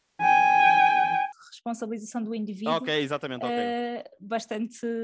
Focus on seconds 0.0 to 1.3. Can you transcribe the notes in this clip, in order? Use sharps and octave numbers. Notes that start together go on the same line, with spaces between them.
G5 G#5